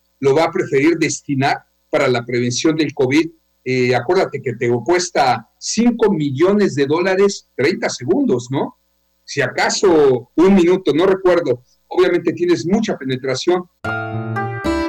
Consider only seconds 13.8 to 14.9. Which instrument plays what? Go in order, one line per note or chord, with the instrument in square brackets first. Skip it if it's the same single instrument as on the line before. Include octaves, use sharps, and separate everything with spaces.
[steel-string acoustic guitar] A2 [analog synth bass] A3 [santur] F5 D#6
[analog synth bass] A#2
[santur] G4
[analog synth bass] C#2 [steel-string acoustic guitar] D4 E4